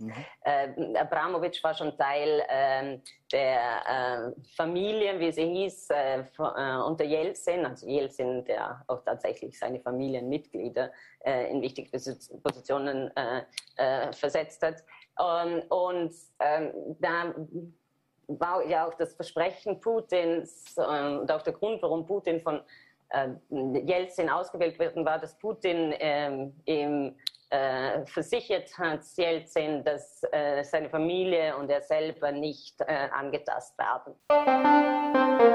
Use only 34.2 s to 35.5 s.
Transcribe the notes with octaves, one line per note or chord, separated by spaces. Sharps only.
D4
C4
D4
C4
A#3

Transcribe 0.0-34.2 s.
Mhm. Äh, Abramowitsch war schon Teil äh, der äh, Familie, wie sie hieß, äh, äh, unter Jelzin, also Jelzin, der auch tatsächlich seine Familienmitglieder äh, in wichtige Positionen äh, versetzt hat. Ähm, und ähm, da war ja auch das Versprechen Putins äh, und auch der Grund, warum Putin von äh, Jelzin ausgewählt werden, war, dass Putin ähm, ihm äh, versichert hat, Jelzin, dass äh, seine Familie und er selber nicht äh, angetastet werden,